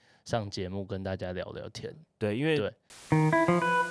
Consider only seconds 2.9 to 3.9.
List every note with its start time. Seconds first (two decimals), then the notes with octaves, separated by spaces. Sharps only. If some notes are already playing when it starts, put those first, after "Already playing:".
3.12 D#3
3.33 E4
3.48 F3
3.62 B4